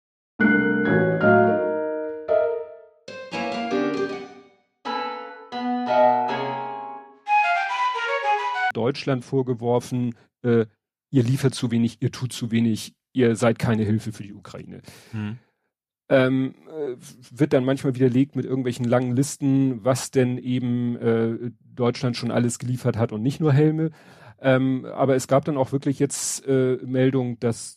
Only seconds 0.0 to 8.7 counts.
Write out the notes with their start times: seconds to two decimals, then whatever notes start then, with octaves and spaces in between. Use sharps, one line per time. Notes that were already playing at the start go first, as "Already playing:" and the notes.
0.39 C2 A3 D4 A#4 F#6 C7
0.85 A1 C#4 F#4 G#6
1.21 A2 F#3 D#5 F5 F6
1.47 D#4 A#4
2.28 A4 A#4 D#5 E5
3.08 C5
3.31 A#3 B3 E4 C#5 G#5 A#5
3.52 A#3 F5
3.71 D3 B3 C#4 D4 G4 A#4
3.94 G4 G#4
4.09 D#5 F#5
4.85 A#3 C#4 A4 B4
5.52 B3
5.86 B2 A#4 D#5 E5 F#5
6.28 C3 A#3 C#4 G#4 C#5
7.27 G#5
7.43 F5
7.55 G5
7.69 B5
7.94 A#4
8.08 C#5
8.23 G#4
8.38 B5
8.54 F#5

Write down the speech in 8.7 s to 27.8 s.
Deutschland vorgeworfen, äh, ihr liefert zu wenig, ihr tut zu wenig, ihr seid keine Hilfe für die Ukraine. Hm. Ähm, äh, wird dann manchmal widerlegt mit irgendwelchen langen Listen, was denn eben äh, Deutschland schon alles geliefert hat und nicht nur Helme. Ähm, aber es gab dann auch wirklich jetzt äh, Meldung, dass